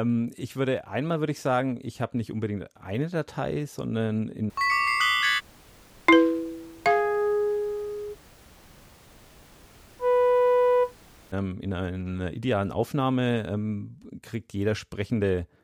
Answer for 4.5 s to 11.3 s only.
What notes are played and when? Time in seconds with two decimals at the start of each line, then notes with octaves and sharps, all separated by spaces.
4.57 C#6 B6
4.70 D6 C#7
4.87 B6 C7
5.00 D6 D#6 F#6 B6 F#7 G7
5.22 F#6 G#6 A6 B6 C#7 F#7
6.08 E4 B4
6.86 G#4 F5
10.01 B4